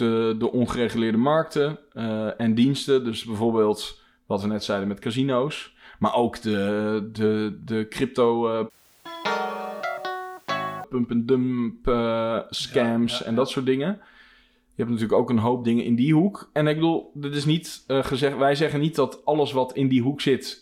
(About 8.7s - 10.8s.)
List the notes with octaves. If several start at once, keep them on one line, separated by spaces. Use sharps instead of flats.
E4
F#3 G#3 A4 A#4 D5 D#5
E5 F5
F#4
G#1 F#4 C#5 E5